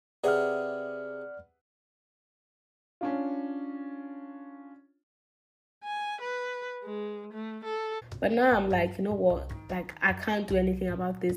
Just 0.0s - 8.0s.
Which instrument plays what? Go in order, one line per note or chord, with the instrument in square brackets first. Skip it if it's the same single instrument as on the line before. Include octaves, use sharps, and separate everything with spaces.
[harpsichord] C3 G#4 [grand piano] B4 E5 F#5 [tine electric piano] D5 F6
[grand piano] C#4 D4 F4
[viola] G#5
B4
G#3
A3
A4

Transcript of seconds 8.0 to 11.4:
But now I'm like, you know what? Like I can't do anything about this.